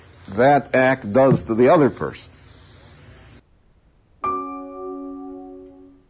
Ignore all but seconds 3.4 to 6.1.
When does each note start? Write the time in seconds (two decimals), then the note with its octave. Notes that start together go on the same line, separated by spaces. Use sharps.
4.24 C#4 F#4 D6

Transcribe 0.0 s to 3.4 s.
that act does to the other person.